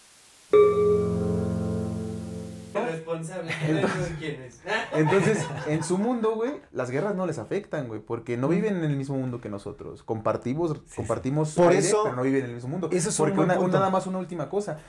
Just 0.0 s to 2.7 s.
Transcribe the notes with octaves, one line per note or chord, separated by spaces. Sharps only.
F2 A2 G#4